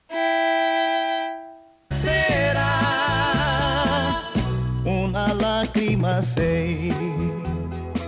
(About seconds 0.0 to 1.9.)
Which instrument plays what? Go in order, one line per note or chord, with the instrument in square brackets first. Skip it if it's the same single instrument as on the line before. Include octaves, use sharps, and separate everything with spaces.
[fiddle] E4 G5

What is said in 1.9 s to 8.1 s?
stasera. uma lágrima sei,